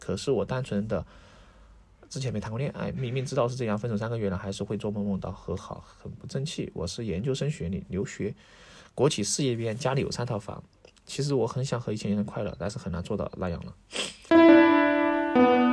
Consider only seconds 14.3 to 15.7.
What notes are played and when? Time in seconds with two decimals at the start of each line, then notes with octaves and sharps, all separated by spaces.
14.31 E4
14.49 D4
15.35 B3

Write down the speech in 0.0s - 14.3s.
可是我单纯的之前没谈过恋爱，明明知道是这样，分手三个月了，还是会做梦梦到和好，很不争气。我是研究生学历，留学，国企事业编，家里有三套房。其实我很想和以前一样快乐，但是很难做到那样了。